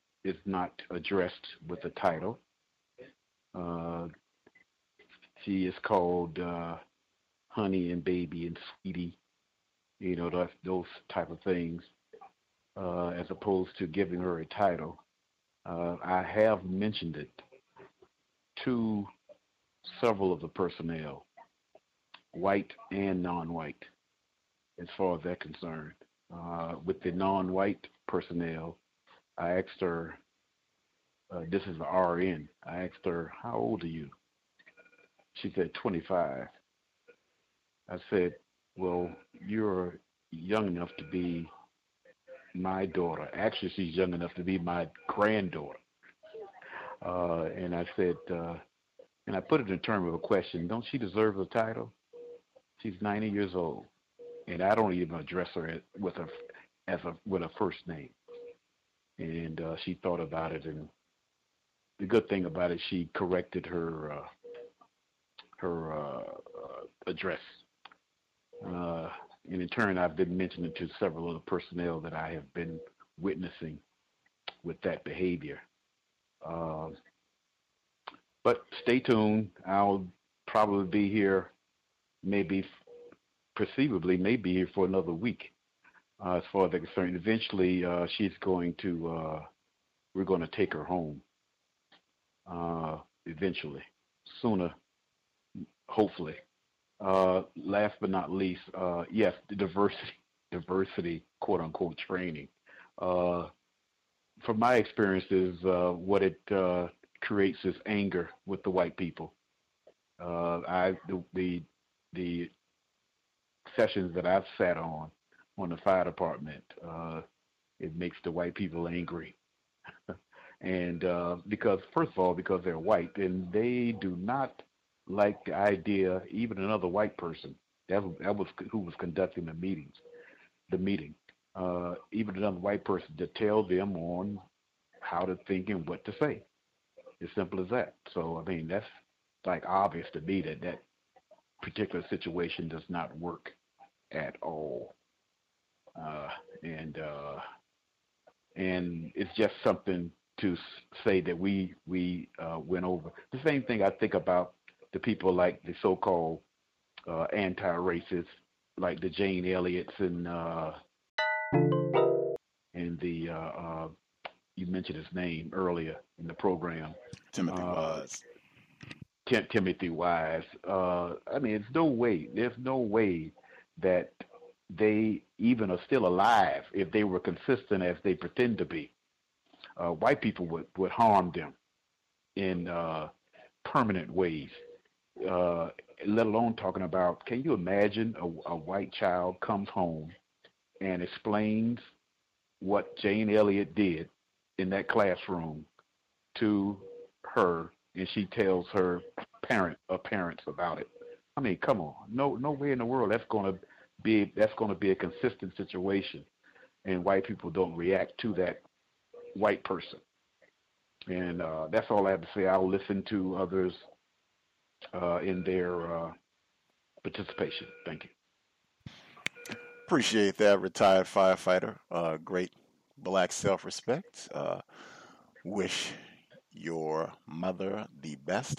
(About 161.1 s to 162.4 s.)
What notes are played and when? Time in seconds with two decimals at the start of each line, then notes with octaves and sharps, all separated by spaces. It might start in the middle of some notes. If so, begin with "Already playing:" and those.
161.18 D#5 A5 F#6 B6
161.53 C#3 E3 D4 F4 A4
161.72 C5
161.94 F4 G4 A#4 B4 D#5 E5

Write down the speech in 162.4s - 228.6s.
and the uh, uh, you mentioned his name earlier in the program, Timothy uh, Wise. Tim- Timothy Wise. Uh, I mean, it's no way. There's no way that they even are still alive if they were consistent as they pretend to be. Uh, white people would, would harm them in uh, permanent ways. Uh, let alone talking about, can you imagine a, a white child comes home and explains what Jane Elliott did in that classroom to her, and she tells her parent or parents about it. I mean, come on, no, no way in the world that's going to be that's going to be a consistent situation, and white people don't react to that white person. And uh, that's all I have to say. I'll listen to others uh, in their uh, participation. Thank you. Appreciate that, retired firefighter. Uh, great black self respect. Uh, wish your mother the best.